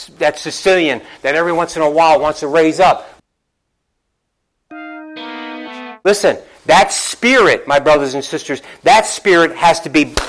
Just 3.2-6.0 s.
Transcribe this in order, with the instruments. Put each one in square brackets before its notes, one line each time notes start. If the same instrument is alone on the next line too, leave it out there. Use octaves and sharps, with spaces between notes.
[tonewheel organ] D#4 [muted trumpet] F5
[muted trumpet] A#3 [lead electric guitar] B3
[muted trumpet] A3